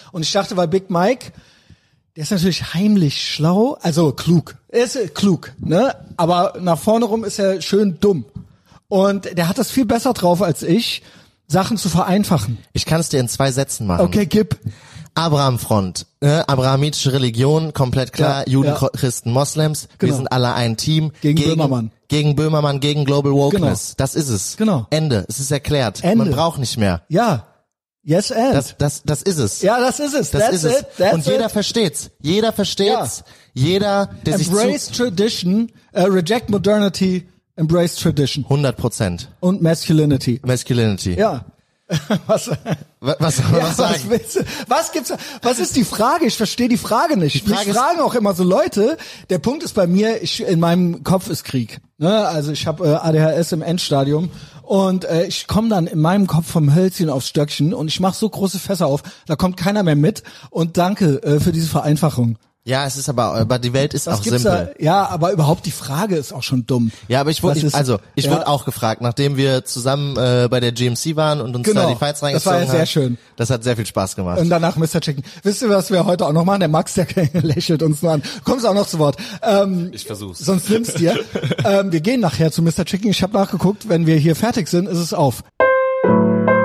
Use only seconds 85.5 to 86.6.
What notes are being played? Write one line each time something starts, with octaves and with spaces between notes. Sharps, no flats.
C5
A2 F#3 B4
C5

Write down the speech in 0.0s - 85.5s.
Und ich dachte, weil Big Mike, der ist natürlich heimlich schlau, also klug. Er ist äh, klug, ne? Aber nach vorne rum ist er schön dumm. Und der hat das viel besser drauf als ich, Sachen zu vereinfachen. Ich kann es dir in zwei Sätzen machen. Okay, gib. Abraham-Front, ne? abrahamitische Religion, komplett klar, Ja, Juden, ja. Christen, Moslems, wir Genau. sind alle ein Team. Gegen Böhmermann. Gegen Böhmermann, gegen Global Wokeness. Genau. Das ist es. Genau. Ende. Es ist erklärt. Ende. Man braucht nicht mehr. Ja. Yes and. Das, das, das ist es. ja, das ist es. das That's ist es. it. That's Und jeder it. versteht's. Jeder versteht's. Jeder, der sich Embrace zu... tradition, uh, reject modernity, embrace tradition 100 Prozent. und masculinity. Masculinity. Ja. Was, Was, was ja, was sagen? willst du? Was gibt's? Was ist die Frage? Ich verstehe die Frage nicht. Die Frage Mich fragen auch immer so Leute. Der Punkt ist bei mir, ich, in meinem Kopf ist Krieg. Ne? Also ich habe äh, ADHS im Endstadium und äh, ich komme dann in meinem Kopf vom Hölzchen aufs Stöckchen und ich mache so große Fässer auf, da kommt keiner mehr mit. Und danke äh, für diese Vereinfachung. Ja, es ist aber, aber die Welt ist Was auch simpel. da? Ja, aber überhaupt die Frage ist auch schon dumm. Ja, aber ich wurde, ist- also ich ja. wurde auch gefragt, nachdem wir zusammen äh, bei der GMC waren und uns Genau, da die Fights das war reingezogen ja sehr haben. schön. Das hat sehr viel Spaß gemacht. Und danach Mr. Chicken. Wisst ihr, was wir heute auch noch machen? Der Max, der lächelt uns nur an. Kommst auch noch zu Wort. Ähm, Ich versuch's. Sonst nimmst dir. ähm, wir gehen nachher zu Mr. Chicken. Ich habe nachgeguckt, wenn wir hier fertig sind, ist es auf.